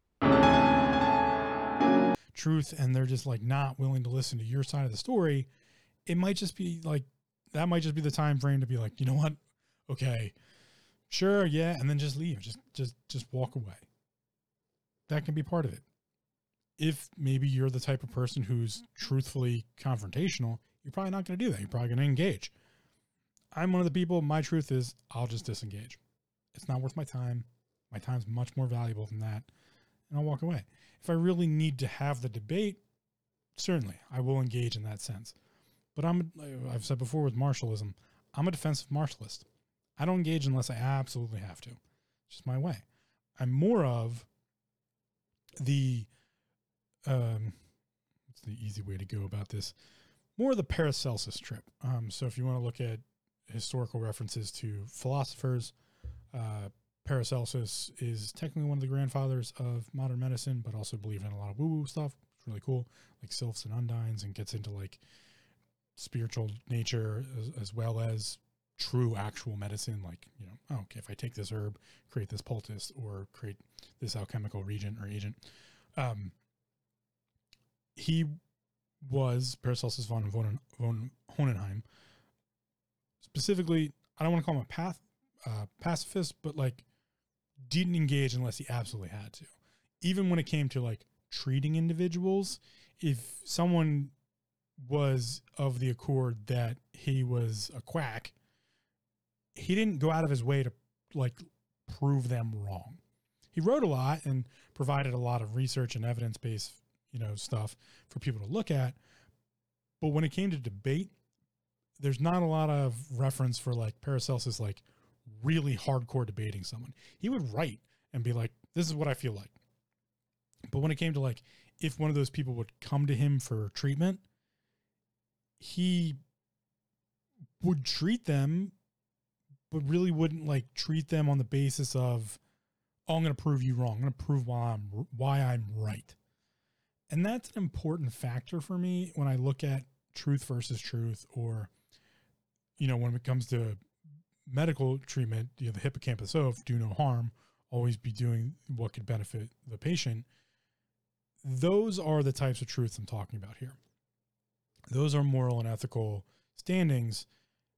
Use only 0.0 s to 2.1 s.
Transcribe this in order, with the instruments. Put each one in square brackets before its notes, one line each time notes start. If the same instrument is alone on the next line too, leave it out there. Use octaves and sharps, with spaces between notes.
[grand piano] D2 C3 E3 G#3 C#4
A5
G#5
A5
G#5
A5
C#3 F#3 A#3 D4 G#5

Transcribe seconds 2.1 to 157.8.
truth and they're just like not willing to listen to your side of the story, it might just be like that might just be the time frame to be like, you know what? Okay. Sure, yeah, and then just leave. Just just just walk away. That can be part of it if maybe you're the type of person who's truthfully confrontational, you're probably not going to do that. You're probably going to engage. I'm one of the people, my truth is I'll just disengage. It's not worth my time. My time's much more valuable than that. And I'll walk away. If I really need to have the debate, certainly I will engage in that sense. But I'm, I've said before with martialism, I'm a defensive martialist. I don't engage unless I absolutely have to. It's just my way. I'm more of the um, what's the easy way to go about this? More of the Paracelsus trip. Um, so if you want to look at historical references to philosophers, uh, Paracelsus is technically one of the grandfathers of modern medicine, but also believed in a lot of woo-woo stuff. It's really cool, like sylphs and undines, and gets into like spiritual nature as, as well as true actual medicine like you know oh, okay if i take this herb create this poultice or create this alchemical reagent or agent um, he was Paracelsus von, von, von Hohenheim. Specifically, I don't want to call him a path, uh, pacifist, but like didn't engage unless he absolutely had to. Even when it came to like treating individuals, if someone was of the accord that he was a quack, he didn't go out of his way to like prove them wrong. He wrote a lot and provided a lot of research and evidence based you know, stuff for people to look at. But when it came to debate, there's not a lot of reference for like Paracelsus, like really hardcore debating someone. He would write and be like, this is what I feel like. But when it came to like, if one of those people would come to him for treatment, he would treat them, but really wouldn't like treat them on the basis of, oh, I'm going to prove you wrong. I'm going to prove why I'm why I'm right. And that's an important factor for me when I look at truth versus truth, or, you know, when it comes to medical treatment, you know, the hippocampus of do no harm, always be doing what could benefit the patient. Those are the types of truths I'm talking about here. Those are moral and ethical standings.